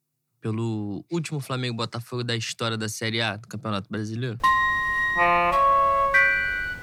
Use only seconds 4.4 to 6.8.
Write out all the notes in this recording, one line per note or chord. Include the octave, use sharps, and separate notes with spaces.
C6 A#6
F3
C#5 E5
F#6 G6 B6 D7